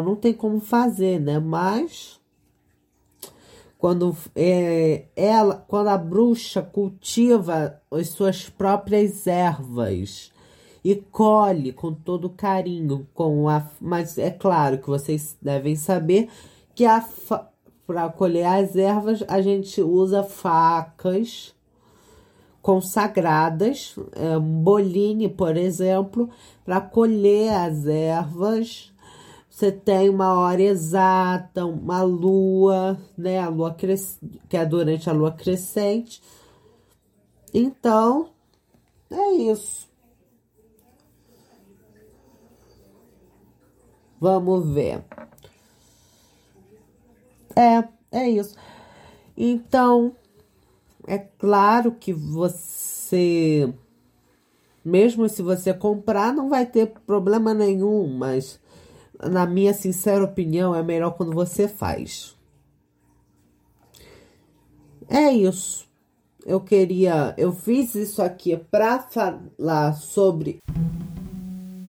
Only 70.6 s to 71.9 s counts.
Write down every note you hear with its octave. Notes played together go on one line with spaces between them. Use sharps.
D3
E3
F#3
E3
G3
F#3